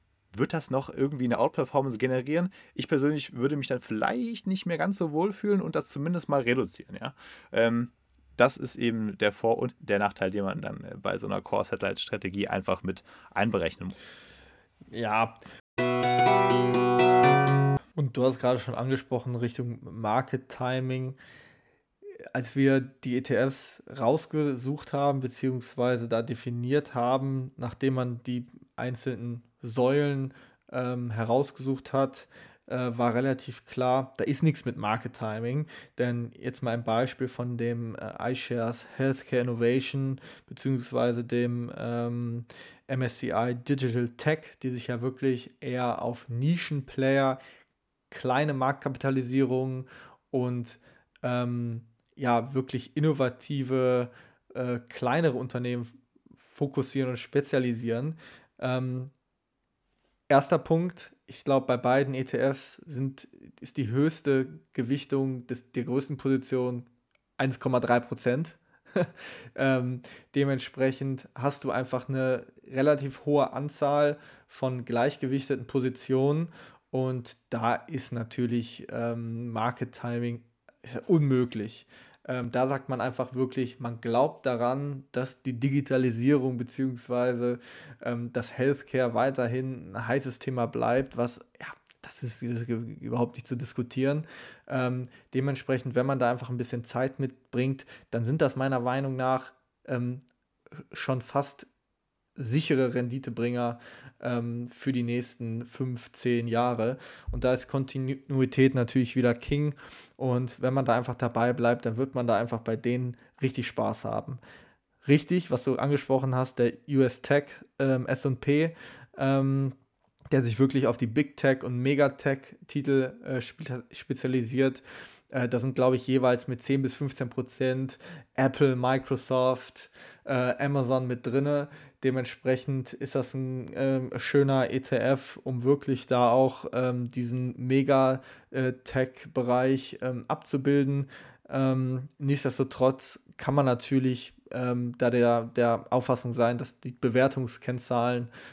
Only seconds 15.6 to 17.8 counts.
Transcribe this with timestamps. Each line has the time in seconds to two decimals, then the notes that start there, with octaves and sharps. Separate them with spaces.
15.78 B2 E5
16.03 B2 F#5
16.19 F#5
16.26 G3 E5
16.50 B2
16.74 B2
16.99 F#3 E5
17.23 C#3 D5
17.47 C#3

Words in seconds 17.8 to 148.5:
und du hast gerade schon angesprochen, Richtung Market Timing. Als wir die ETFs rausgesucht haben, beziehungsweise da definiert haben, nachdem man die einzelnen Säulen ähm, herausgesucht hat, äh, war relativ klar, da ist nichts mit Market Timing. Denn jetzt mal ein Beispiel von dem äh, iShares Healthcare Innovation beziehungsweise dem ähm, MSCI Digital Tech, die sich ja wirklich eher auf Nischenplayer, kleine Marktkapitalisierung und ähm, ja wirklich innovative äh, kleinere Unternehmen fokussieren und spezialisieren. Ähm, erster Punkt, ich glaube, bei beiden ETFs sind, ist die höchste Gewichtung des, der größten Position 1,3 Prozent. ähm, dementsprechend hast du einfach eine relativ hohe Anzahl von gleichgewichteten Positionen und da ist natürlich ähm, Market Timing unmöglich. Ähm, da sagt man einfach wirklich, man glaubt daran, dass die Digitalisierung bzw. Ähm, das Healthcare weiterhin ein heißes Thema bleibt, was ja, das ist, das ist überhaupt nicht zu diskutieren. Ähm, dementsprechend, wenn man da einfach ein bisschen Zeit mitbringt, dann sind das meiner Meinung nach ähm, schon fast sichere Renditebringer ähm, für die nächsten 15 Jahre. Und da ist Kontinuität natürlich wieder King. Und wenn man da einfach dabei bleibt, dann wird man da einfach bei denen richtig Spaß haben. Richtig, was du angesprochen hast, der US Tech ähm, SP, ähm, der sich wirklich auf die Big Tech und Megatech-Titel äh, spezialisiert. Äh, da sind, glaube ich, jeweils mit 10 bis 15 Prozent Apple, Microsoft, äh, Amazon mit drinne. Dementsprechend ist das ein äh, schöner ETF, um wirklich da auch ähm, diesen Mega-Tech-Bereich ähm, abzubilden. Ähm, nichtsdestotrotz kann man natürlich ähm, da der, der Auffassung sein, dass die Bewertungskennzahlen